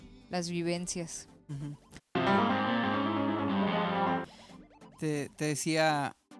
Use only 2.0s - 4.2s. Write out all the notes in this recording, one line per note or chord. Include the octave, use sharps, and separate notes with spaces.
C3 F3
G3
G#2
A#3
G#2 C4
A#2
G#2 C4
C#4
E4
C#4
E4
C#4
G2 C4
G#3
F2
G#3
G3
G3
C4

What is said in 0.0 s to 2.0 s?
las vivencias.